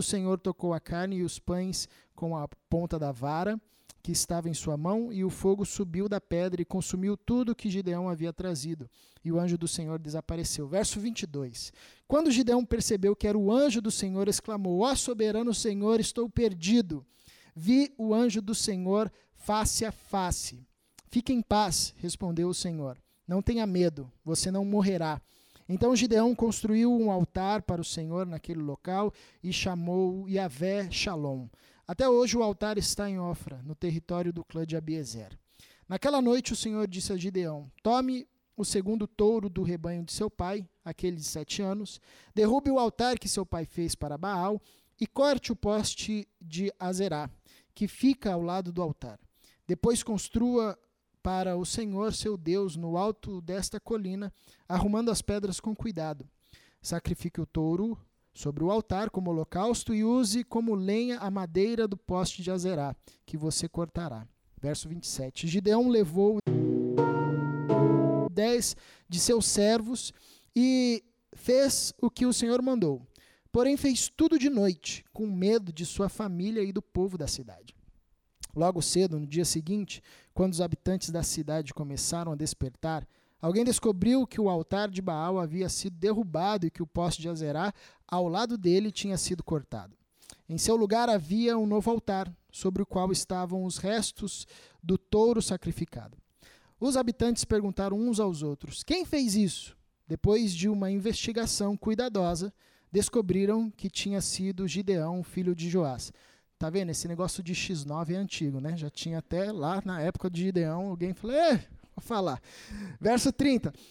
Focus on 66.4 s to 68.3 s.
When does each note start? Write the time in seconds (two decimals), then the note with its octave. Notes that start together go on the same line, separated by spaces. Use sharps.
66.47 B2 D#3
66.97 D3 A#4
67.69 C#3 G#3 E4 A4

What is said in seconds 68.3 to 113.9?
dez de seus servos e fez o que o Senhor mandou. Porém, fez tudo de noite, com medo de sua família e do povo da cidade. Logo cedo, no dia seguinte, quando os habitantes da cidade começaram a despertar, alguém descobriu que o altar de Baal havia sido derrubado e que o poste de Azerá, ao lado dele, tinha sido cortado. Em seu lugar havia um novo altar, sobre o qual estavam os restos do touro sacrificado. Os habitantes perguntaram uns aos outros: Quem fez isso? Depois de uma investigação cuidadosa, descobriram que tinha sido Gideão, filho de Joás. Tá vendo? Esse negócio de X9 é antigo, né? Já tinha até lá na época de Gideão, alguém falou: "É, vou falar". Verso 30.